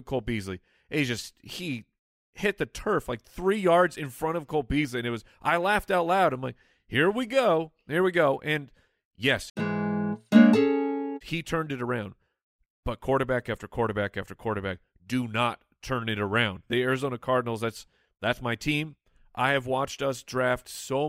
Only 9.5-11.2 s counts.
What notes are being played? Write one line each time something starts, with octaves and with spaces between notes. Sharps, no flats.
G#2 E3 G#3
G#3 A#3 D4 C#5
C#4 G#4 A4 A5